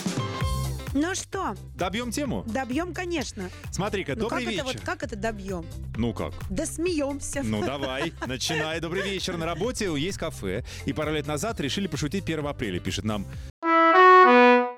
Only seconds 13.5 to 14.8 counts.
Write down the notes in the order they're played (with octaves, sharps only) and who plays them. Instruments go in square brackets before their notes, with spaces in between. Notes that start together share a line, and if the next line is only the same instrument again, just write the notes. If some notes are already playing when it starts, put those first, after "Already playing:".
[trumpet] E4
F#4
B3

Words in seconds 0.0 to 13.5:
Ну что, Добьем тему? добьем, конечно. Смотри-ка, Ну добрый как вечер. это вот, как это добьем? Ну как? Да смеемся. Ну давай, начинай. Добрый вечер. На работе есть кафе. И пару лет назад решили пошутить 1 апреля, пишет нам